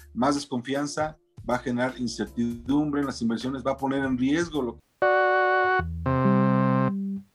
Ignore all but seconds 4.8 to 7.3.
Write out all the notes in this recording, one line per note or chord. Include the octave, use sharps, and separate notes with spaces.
F#4 D5
E2
C3
G3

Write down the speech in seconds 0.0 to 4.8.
más desconfianza, va a generar incertidumbre en las inversiones, va a poner en riesgo lo